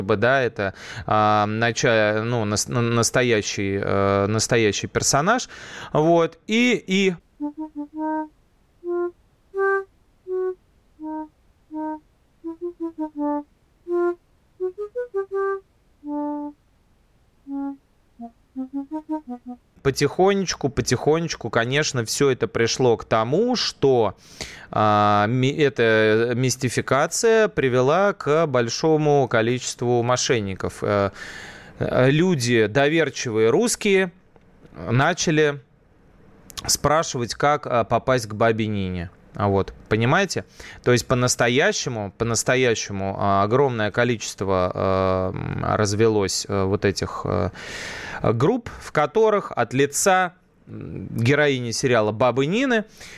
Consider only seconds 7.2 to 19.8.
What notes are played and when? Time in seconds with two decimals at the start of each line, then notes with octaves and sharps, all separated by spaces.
7.40 D4
7.57 D#4
7.75 D4
7.93 D#4
8.83 F4
9.54 G4
10.27 F#4
10.99 D#4
11.71 D#4
12.44 E4
12.61 F4
12.80 E4
12.98 D#4
13.16 D4
13.87 F4
14.60 F#4
14.78 G#4
14.95 B4
15.14 G4
15.31 G4
16.03 D4
17.47 C#4
18.19 A#3
18.55 C4
18.73 C#4
18.91 D#4
19.09 D#4
19.27 B3
19.45 B3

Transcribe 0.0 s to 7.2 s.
бы, да, это начало, ну, настоящий, настоящий персонаж. Вот, и, и